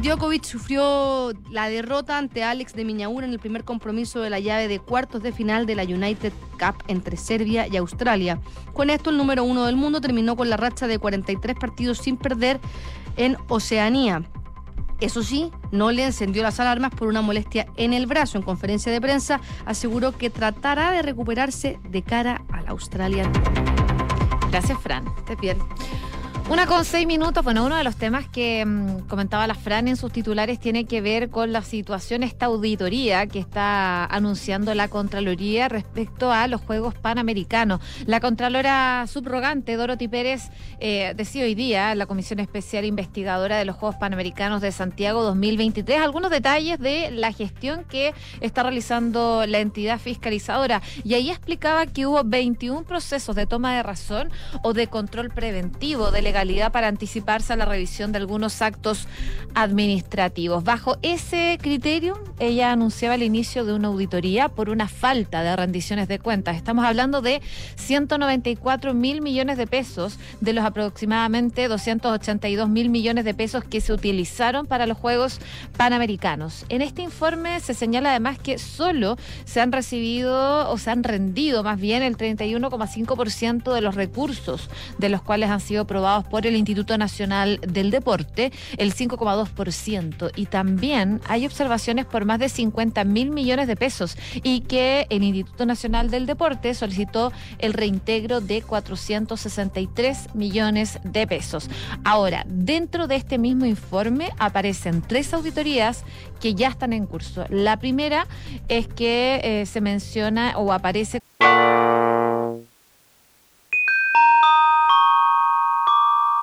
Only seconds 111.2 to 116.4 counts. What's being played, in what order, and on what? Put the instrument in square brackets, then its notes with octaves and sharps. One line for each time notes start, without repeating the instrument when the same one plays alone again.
[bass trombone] A#2 [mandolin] A3 D5 F#5
[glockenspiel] D#7
G6
A#5
D#6
C#6
D6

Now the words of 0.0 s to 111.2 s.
Djokovic sufrió la derrota ante Alex de Miñaura en el primer compromiso de la llave de cuartos de final de la United Cup entre Serbia y Australia. Con esto, el número uno del mundo terminó con la racha de 43 partidos sin perder en Oceanía. Eso sí, no le encendió las alarmas por una molestia en el brazo. En conferencia de prensa aseguró que tratará de recuperarse de cara al Australia. Gracias, Fran. Te bien. Una con seis minutos. Bueno, uno de los temas que mm, comentaba la Fran en sus titulares tiene que ver con la situación, esta auditoría que está anunciando la Contraloría respecto a los Juegos Panamericanos. La Contralora subrogante, Dorothy Pérez, eh, decía hoy día la Comisión Especial Investigadora de los Juegos Panamericanos de Santiago 2023 algunos detalles de la gestión que está realizando la entidad fiscalizadora. Y ahí explicaba que hubo 21 procesos de toma de razón o de control preventivo para anticiparse a la revisión de algunos actos administrativos. Bajo ese criterio, ella anunciaba el inicio de una auditoría por una falta de rendiciones de cuentas. Estamos hablando de 194 mil millones de pesos de los aproximadamente 282 mil millones de pesos que se utilizaron para los Juegos Panamericanos. En este informe se señala además que solo se han recibido o se han rendido más bien el 31,5% de los recursos de los cuales han sido aprobados por el Instituto Nacional del Deporte, el 5,2%. Y también hay observaciones por más de 50 mil millones de pesos y que el Instituto Nacional del Deporte solicitó el reintegro de 463 millones de pesos. Ahora, dentro de este mismo informe aparecen tres auditorías que ya están en curso. La primera es que eh, se menciona o aparece